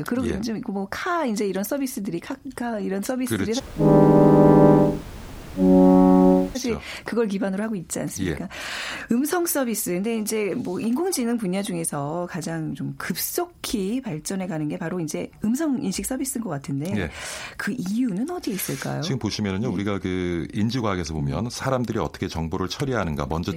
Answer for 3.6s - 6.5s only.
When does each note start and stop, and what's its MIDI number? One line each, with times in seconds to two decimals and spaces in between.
3.78 4.98 51
3.78 4.98 55
3.78 4.98 56
3.78 4.98 59
3.78 4.98 62
5.57 6.42 54
5.57 6.42 61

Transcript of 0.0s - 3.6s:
그리고 예. 이제 뭐 카 이제 이런 서비스들이 카, 카 이런 서비스들이 그렇죠.